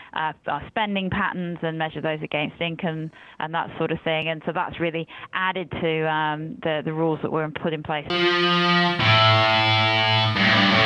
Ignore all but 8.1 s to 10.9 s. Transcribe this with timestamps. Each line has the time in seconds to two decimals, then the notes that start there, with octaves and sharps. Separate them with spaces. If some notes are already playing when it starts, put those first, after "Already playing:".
Already playing: F3
9.00 A2
10.36 G2
10.44 A2
10.53 G2
10.70 A2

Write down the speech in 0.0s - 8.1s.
uh, our spending patterns and measure those against income and that sort of thing. And so that's really added to um, the, the rules that were put in place